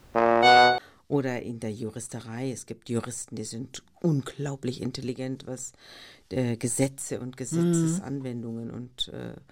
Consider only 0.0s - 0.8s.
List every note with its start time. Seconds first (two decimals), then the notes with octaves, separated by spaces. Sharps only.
0.15 A#2
0.43 B2 F#5